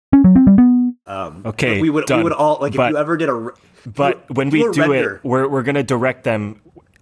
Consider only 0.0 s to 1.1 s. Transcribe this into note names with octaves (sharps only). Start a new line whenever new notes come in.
C#4
F#3
C4
G3
B3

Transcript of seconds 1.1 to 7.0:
Um, Okay, we would done. we would all like But- if you ever did a. But do- when do we do render. it, we're we're gonna direct them